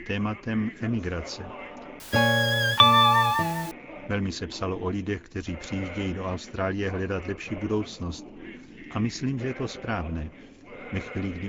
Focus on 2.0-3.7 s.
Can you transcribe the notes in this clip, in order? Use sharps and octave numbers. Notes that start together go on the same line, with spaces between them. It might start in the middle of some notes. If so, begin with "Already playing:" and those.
A#2 C#5 G#5 G#6
A#2 A5 D6
E3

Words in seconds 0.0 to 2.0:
tématem emigrace.